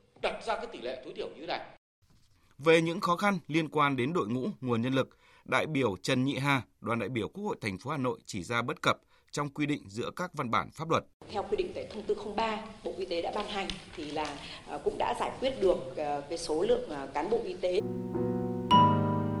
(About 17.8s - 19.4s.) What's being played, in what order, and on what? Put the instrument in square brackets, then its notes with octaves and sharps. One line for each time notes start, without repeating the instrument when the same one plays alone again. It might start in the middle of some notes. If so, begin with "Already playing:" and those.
Already playing: [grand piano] A#2 F#3 B3
A#2 F#3 B3
[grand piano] G#2 D#3 G3 A#3 D#4 [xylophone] B5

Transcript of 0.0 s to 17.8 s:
đặt ra cái tỷ lệ tối thiểu như thế này. Về những khó khăn liên quan đến đội ngũ nguồn nhân lực, đại biểu Trần Nhị Hà, đoàn đại biểu Quốc hội thành phố Hà Nội chỉ ra bất cập trong quy định giữa các văn bản pháp luật. Theo quy định tại thông tư 03 Bộ Y tế đã ban hành thì là à, cũng đã giải quyết được à, cái số lượng à, cán bộ y tế